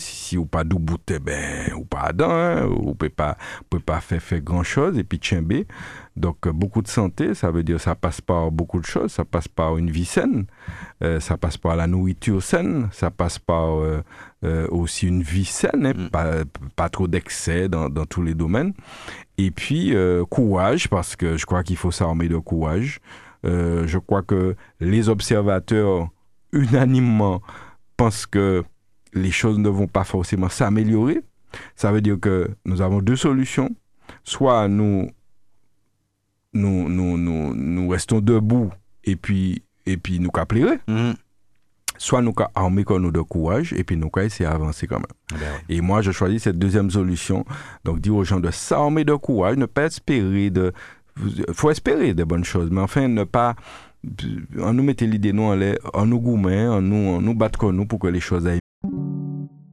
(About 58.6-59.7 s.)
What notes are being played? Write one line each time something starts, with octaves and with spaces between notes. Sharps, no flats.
D3 F#3 G3 C#4